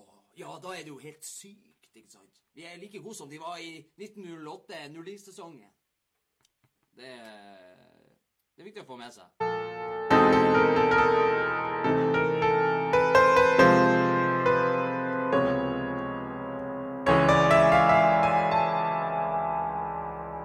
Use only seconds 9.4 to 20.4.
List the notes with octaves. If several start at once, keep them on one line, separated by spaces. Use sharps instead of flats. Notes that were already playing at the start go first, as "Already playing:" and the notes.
Already playing: A#2 F3 A4
E2 B2 G#3 C4 D#4 A4
A4
A#4
A4
A#4
A4
C3 E3 A3 C4 D#4 A4
A#4
A4
B4
C5
B4
C3 F3 G#3 C5
B4
C#2 C3 F3 G#3 B3 C#5
C#2 C#3 E3 G#3 C#5
D5
E5
F5
E5
F5
G#5
A5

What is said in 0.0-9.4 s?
ja, da er det jo helt sykt, ikke sant? Vi er like gode som de var i 1908-09-sesongen. Det, er- det er viktig å få med seg.